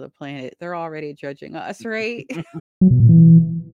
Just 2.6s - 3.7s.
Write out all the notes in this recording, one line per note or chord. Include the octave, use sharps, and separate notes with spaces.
F#3
B2
A#2
E3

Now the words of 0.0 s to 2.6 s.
the planet. They're already judging us, right?